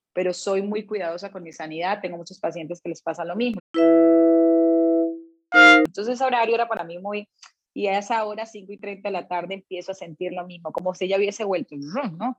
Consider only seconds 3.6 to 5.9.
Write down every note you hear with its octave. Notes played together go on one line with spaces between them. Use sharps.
E4 B4 E5
D#4 A#4 C5 F5